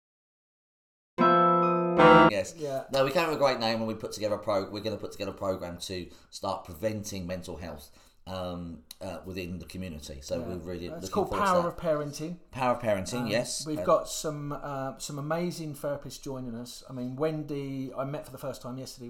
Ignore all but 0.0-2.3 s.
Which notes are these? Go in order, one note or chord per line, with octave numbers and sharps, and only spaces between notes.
F3 B3 E5
D#6
D2 D#3 E3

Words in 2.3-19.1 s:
Yes. Yeah. No, we came up with a great name and we put together a pro. We're going to put together a program to start preventing mental health um, uh, within the community. So we're really It's called Power of Parenting. Power of parenting. yes, We've Uh, got some uh, some amazing therapists joining us. I mean, Wendy, I met for the first time yesterday.